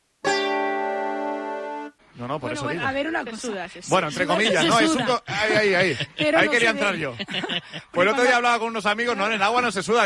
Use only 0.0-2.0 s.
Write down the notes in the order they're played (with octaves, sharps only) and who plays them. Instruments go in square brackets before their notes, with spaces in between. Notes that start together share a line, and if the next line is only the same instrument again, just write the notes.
[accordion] A3 D4 [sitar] G4 C#5